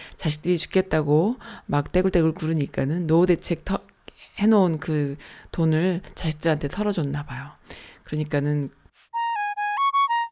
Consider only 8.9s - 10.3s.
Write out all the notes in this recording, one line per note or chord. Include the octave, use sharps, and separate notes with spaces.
A#5
G#5
G#5
C#6
C#6
A#5